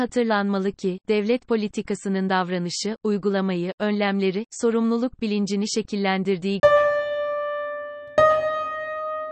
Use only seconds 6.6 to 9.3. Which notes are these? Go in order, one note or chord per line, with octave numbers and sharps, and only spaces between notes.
D5
D#5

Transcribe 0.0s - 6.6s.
hatırlanmalı ki, devlet politikasının davranışı, uygulamayı, önlemleri, sorumluluk bilincini şekillendirdiği